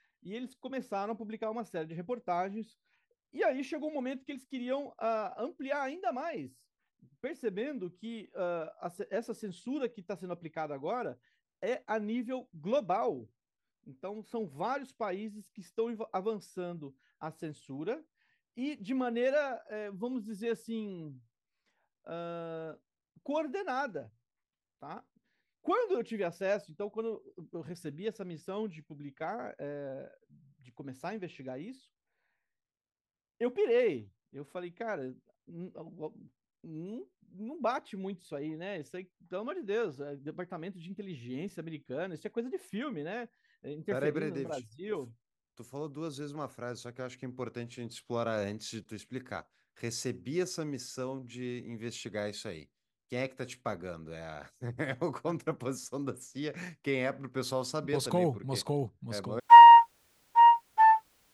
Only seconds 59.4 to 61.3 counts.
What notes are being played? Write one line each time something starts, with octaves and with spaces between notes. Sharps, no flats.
A#5
A#5
A5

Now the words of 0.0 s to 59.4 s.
e eles começaram a publicar uma série de reportagens. E aí chegou um momento que eles queriam uh, ampliar ainda mais, percebendo que uh, a, essa censura que está sendo aplicada agora é a nível global. Então, são vários países que estão avançando a censura e de maneira, eh, vamos dizer assim, uh, coordenada, tá? Quando eu tive acesso, então, quando eu recebi essa missão de publicar, é, de começar a investigar isso, eu pirei. Eu falei, cara, não, não bate muito isso aí, né? Isso aí, pelo amor de Deus, é departamento de inteligência americano, isso é coisa de filme, né? Interferindo Peraí, no Brasil. Tu falou duas vezes uma frase, só que eu acho que é importante a gente explorar antes de tu explicar. Recebi essa missão de investigar isso aí. Quem é que tá te pagando? É a, é a contraposição da CIA. Quem é para o pessoal saber Moscou, também. Porque... Moscou, Moscou.